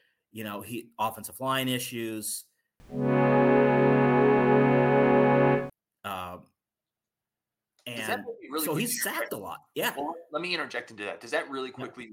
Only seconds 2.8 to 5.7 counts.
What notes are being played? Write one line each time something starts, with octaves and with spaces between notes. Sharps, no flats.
C#3 F#3 G#3 B3